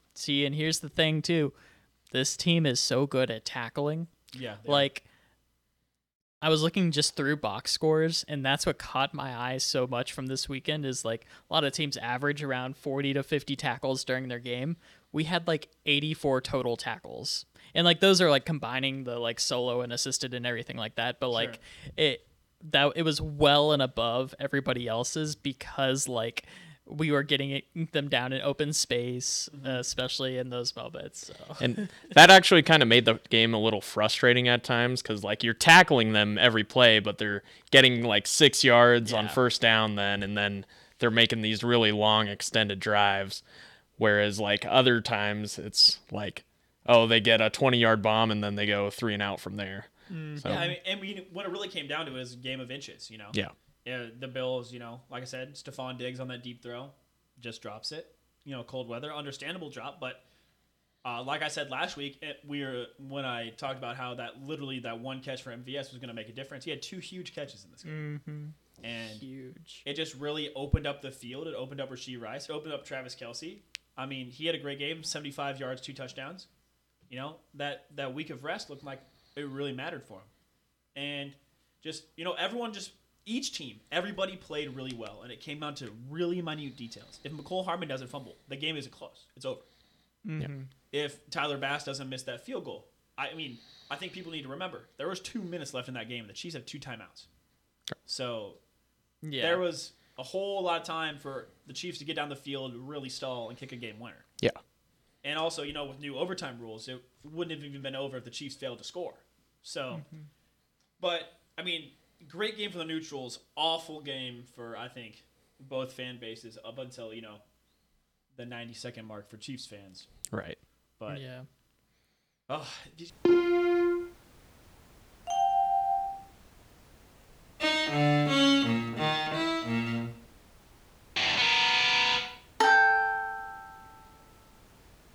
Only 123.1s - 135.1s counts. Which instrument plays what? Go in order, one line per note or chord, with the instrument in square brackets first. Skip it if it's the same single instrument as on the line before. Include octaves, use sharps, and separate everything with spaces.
[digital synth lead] F4
[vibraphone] F5 G5
[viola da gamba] D#4
D3
C#4
A#2
D#3
E4
A#2
[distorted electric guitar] E2 G2
B3 A#4
[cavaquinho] A4 G5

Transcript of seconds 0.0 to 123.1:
See, and here's the thing too. This team is so good at tackling. Yeah. Like I was looking just through box scores and that's what caught my eye so much from this weekend is like a lot of teams average around 40 to 50 tackles during their game. We had like 84 total tackles. And like those are like combining the like solo and assisted and everything like that, but like it that it was well and above everybody else's because like we were getting it, them down in open space, uh, especially in those moments. So. And that actually kind of made the game a little frustrating at times because, like, you're tackling them every play, but they're getting like six yards on first down, then, and then they're making these really long extended drives. Whereas, like, other times it's like, oh, they get a 20 yard bomb and then they go three and out from there. So, Yeah, I mean, and we, when it really came down to it, it was a game of inches, you know? yeah. Yeah, the Bills, you know, like I said, Stefon Diggs on that deep throw just drops it. You know, cold weather, understandable drop, but uh, like I said last week, it, we were when I talked about how that literally that one catch for MVS was going to make a difference. He had two huge catches in this game, and Huge. it just really opened up the field. It opened up Rashee Rice. It opened up Travis Kelce. I mean, he had a great game, seventy-five yards, two touchdowns. You know that that week of rest looked like it really mattered for him, and just you know everyone just each team everybody played really well, and it came down to really minute details. If Mecole Hardman doesn't fumble, the game isn't close. It's over. Mm-hmm. If Tyler Bass doesn't miss that field goal, I mean, I think people need to remember there was two minutes left in that game. and The Chiefs had two timeouts, so Yeah. there was a whole lot of time for the Chiefs to get down the field, really stall, and kick a game winner. Yeah. And also, you know, with new overtime rules, it wouldn't have even been over if the Chiefs failed to score. So, mm-hmm. but I mean, great game for the neutrals, awful game for I think both fan bases up until you know the 90 second mark for Chiefs fans. Right. But yeah. oh, did